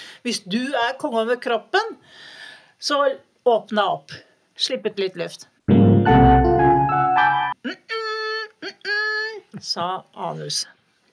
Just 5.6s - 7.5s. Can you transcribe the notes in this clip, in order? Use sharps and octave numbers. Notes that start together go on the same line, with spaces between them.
G#2 C#3 F3 G3 A#3
B1 C3 A4 F#5 A5 F#6
F4
C#3 G#5
F#5 E6
G#5 A5 B5 D6 G6